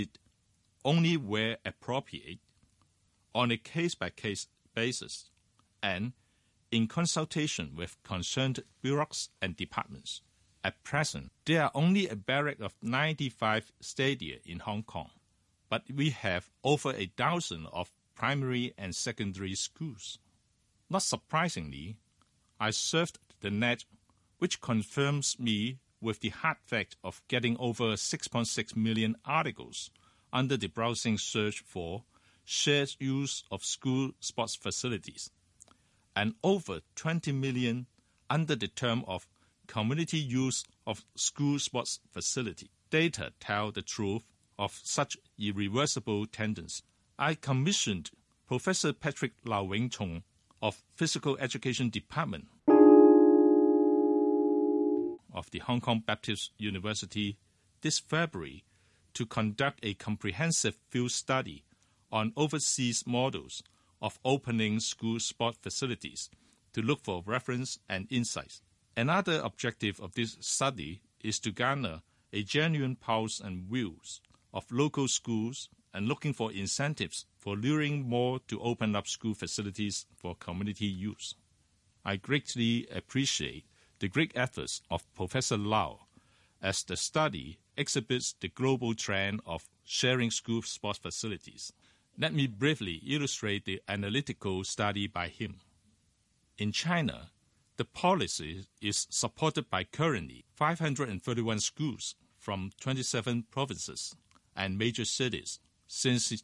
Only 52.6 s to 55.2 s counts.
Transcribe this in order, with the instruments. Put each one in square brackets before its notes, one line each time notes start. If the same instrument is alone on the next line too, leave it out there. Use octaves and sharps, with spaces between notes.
[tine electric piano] D4 D#4 F4 G#4 G#5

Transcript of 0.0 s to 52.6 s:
it only where appropriate, on a case by case basis, and in consultation with concerned bureaus and departments. At present, there are only a barrack of 95 stadia in Hong Kong, but we have over a thousand of primary and secondary schools. Not surprisingly, I surfed the net, which confirms me with the hard fact of getting over 6.6 million articles under the browsing search for shared use of school sports facilities and over 20 million under the term of community use of school sports facility. Data tell the truth of such irreversible tendency. I commissioned Professor Patrick Lau Wing Chong of Physical Education Department